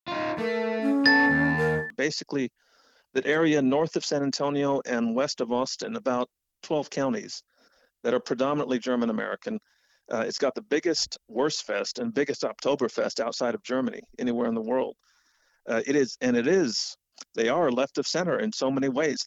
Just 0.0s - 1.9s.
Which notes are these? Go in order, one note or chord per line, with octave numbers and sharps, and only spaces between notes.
D#4 F4
A3 A#4
C#4
B3 A4 A6
D#2
A#4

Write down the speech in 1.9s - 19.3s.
Basically, that area north of San Antonio and west of Austin, about 12 counties that are predominantly German American. Uh, it's got the biggest Wurstfest and biggest Oktoberfest outside of Germany, anywhere in the world. Uh, it is, and it is, they are left of center in so many ways.